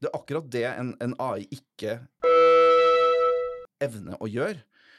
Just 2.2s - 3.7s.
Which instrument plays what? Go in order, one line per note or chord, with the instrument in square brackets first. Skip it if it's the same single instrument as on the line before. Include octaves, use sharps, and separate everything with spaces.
[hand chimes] B4 [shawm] E5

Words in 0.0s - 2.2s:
Det er akkurat det en, en AI ikke